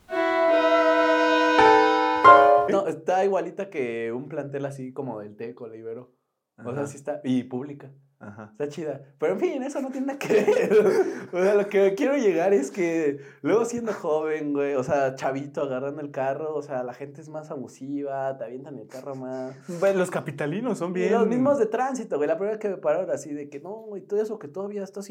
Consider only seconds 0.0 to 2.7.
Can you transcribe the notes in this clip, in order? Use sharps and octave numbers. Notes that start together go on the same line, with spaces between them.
E4 F#4 E5
D#4 B4
A4 G5
G#4 C#5 D5 F5 C6 F6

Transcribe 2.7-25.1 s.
No, está igualita que un plantel así como del Teco, la Ibero. O sea, sí está. Y pública. Ajá. Está chida. Pero en fin, eso no tiene nada que ver. O sea, lo que quiero llegar es que luego siendo joven, güey, o sea, chavito agarrando el carro, o sea, la gente es más abusiva, te avientan el carro más. Pues los capitalinos son Y bien. los mismos de tránsito, güey. La primera que me pararon así de que no, güey, todo eso que todavía estás